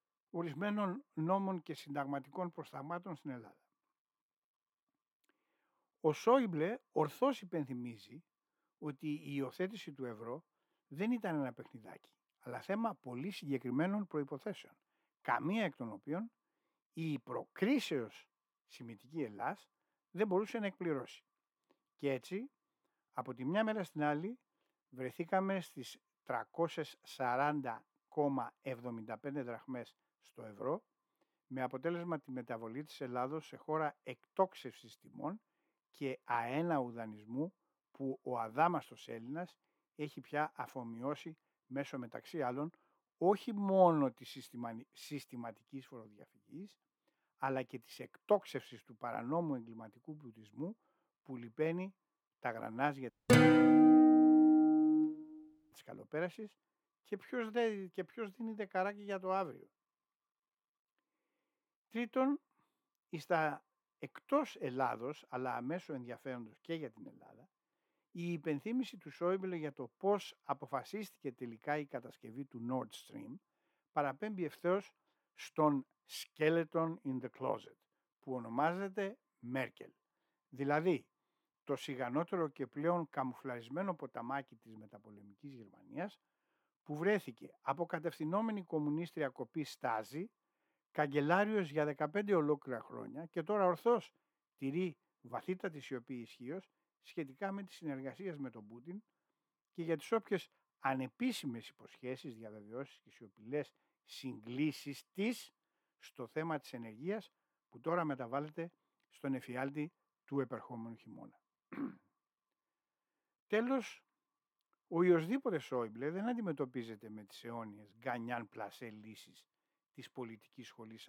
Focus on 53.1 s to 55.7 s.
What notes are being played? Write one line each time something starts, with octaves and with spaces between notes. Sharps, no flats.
D#3 B3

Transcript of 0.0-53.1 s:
ορισμένων νόμων και συνταγματικών προσταγμάτων στην Ελλάδα. Ο Σόιμπλε ορθώς υπενθυμίζει ότι η υιοθέτηση του ευρώ δεν ήταν ένα παιχνιδάκι, αλλά θέμα πολύ συγκεκριμένων προϋποθέσεων, καμία εκ των οποίων η προκρίσεως σημητική Ελλάς δεν μπορούσε να εκπληρώσει. Και έτσι, από τη μια μέρα στην άλλη, βρεθήκαμε στις 340,75 δραχμές στο ευρώ, με αποτέλεσμα τη μεταβολή της Ελλάδος σε χώρα εκτόξευσης τιμών και αέναου δανεισμού που ο αδάμαστος Έλληνας έχει πια αφομοιώσει μέσω μεταξύ άλλων όχι μόνο της συστηματικής φοροδιαφυγής, αλλά και της εκτόξευσης του παρανόμου εγκληματικού πλουτισμού που λυπαίνει τα γρανάζια